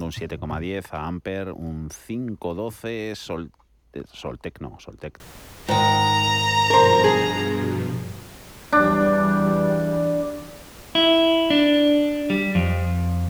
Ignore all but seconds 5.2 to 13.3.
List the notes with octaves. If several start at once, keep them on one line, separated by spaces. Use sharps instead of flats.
G#2 D#3 A#5
G2 B2 F3 A#4 C5
G#4
E2 E3 G3 D4
E4
D4
G3
F2